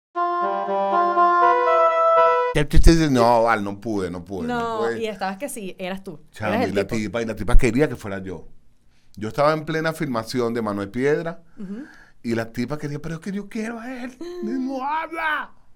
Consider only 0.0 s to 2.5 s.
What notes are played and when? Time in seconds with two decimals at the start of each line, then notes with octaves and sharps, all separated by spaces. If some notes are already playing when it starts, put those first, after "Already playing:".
0.16 F4
0.42 G3
0.67 G3
0.92 F4
1.16 F4
1.42 B4
1.66 E5
1.91 E5
2.17 B4